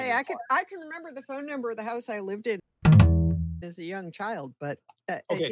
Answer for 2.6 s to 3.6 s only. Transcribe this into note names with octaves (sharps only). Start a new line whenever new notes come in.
D#3
G#2
E2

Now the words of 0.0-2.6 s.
Hey, I can I can remember the phone number of the house I lived in